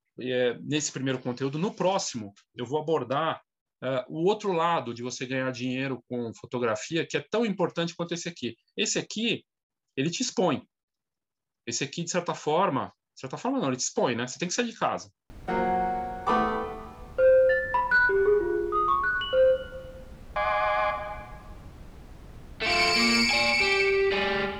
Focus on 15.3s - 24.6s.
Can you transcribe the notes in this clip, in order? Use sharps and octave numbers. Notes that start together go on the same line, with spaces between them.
F3 F#3 A#3 F#5
A3 B3 G4 A5 B5 D6
C5
A6
B5
F#6
G4
G#4
F4
D#6
C#6
F#6
F#7
C5
D#5 F#5 G#5 C6 D6
A3 F4 C#7 D7 E7
A#2 A#3
D5 G#5
G4
G3 G#4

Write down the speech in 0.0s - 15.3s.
é, nesse primeiro conteúdo. No próximo, eu vou abordar é, o outro lado de você ganhar dinheiro com fotografia, que é tão importante quanto esse aqui. Esse aqui, ele te expõe. Esse aqui, de certa forma, de certa forma não, ele te expõe, né? Você tem que sair de casa.